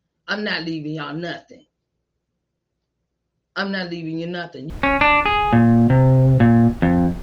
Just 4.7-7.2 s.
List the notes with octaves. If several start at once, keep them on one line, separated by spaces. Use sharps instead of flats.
C#4
D4
G#4
A#2
C3
A#2
F2